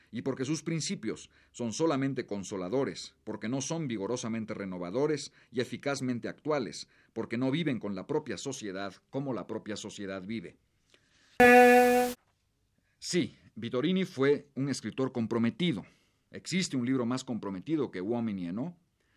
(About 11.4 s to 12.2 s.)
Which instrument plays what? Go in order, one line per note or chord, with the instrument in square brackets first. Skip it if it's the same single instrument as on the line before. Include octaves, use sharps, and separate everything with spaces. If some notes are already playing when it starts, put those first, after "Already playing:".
Already playing: [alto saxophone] B3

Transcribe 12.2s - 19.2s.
Sí, Vittorini fue un escritor comprometido. Existe un libro más comprometido que Uomini e No,